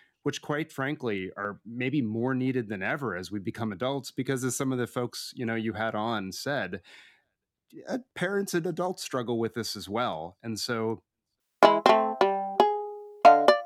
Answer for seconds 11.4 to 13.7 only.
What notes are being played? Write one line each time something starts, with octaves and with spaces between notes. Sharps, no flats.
E3 G#3 E4
A3 C4
G3
G#4
D3 D#5 F5
D5